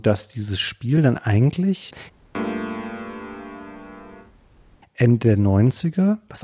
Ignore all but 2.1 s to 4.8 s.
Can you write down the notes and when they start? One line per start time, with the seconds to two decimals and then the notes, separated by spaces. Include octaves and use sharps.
2.35 G2 A3 A#3 F4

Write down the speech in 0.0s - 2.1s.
dass dieses Spiel dann eigentlich